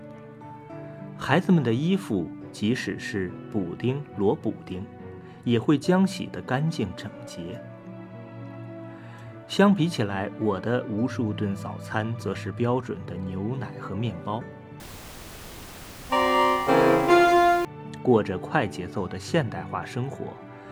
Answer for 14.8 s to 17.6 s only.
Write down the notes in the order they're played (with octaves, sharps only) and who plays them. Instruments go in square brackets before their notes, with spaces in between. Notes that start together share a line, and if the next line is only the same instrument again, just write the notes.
[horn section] C4 F#4 D5 A#5 C6
C#3 E3 A#3 C4 E4
F4